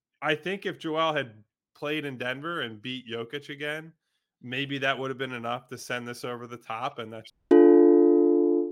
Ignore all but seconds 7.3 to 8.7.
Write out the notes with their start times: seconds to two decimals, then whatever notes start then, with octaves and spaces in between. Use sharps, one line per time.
7.51 D4 F4 A4